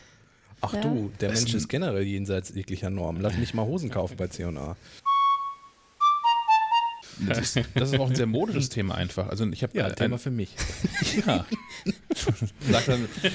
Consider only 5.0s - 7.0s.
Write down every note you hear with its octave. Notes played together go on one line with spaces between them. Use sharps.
C#6
D6
A#5
A5
A#5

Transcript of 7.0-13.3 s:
Das ist, das ist auch ein sehr modisches Thema einfach. Also ich habe Ja, ein, Thema für mich. ja. Sagt dann,